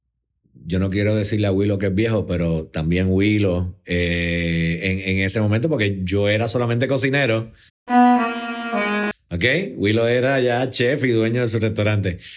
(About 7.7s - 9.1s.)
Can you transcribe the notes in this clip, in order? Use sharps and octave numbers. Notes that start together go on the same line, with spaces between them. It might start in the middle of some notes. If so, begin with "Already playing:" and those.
B3
A#3
G#3